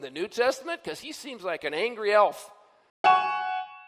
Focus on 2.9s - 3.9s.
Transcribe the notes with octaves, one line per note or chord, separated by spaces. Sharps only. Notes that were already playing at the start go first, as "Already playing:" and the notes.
F#5 G#5 C#6 E7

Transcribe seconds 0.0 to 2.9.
the New Testament? Because He seems like an angry elf.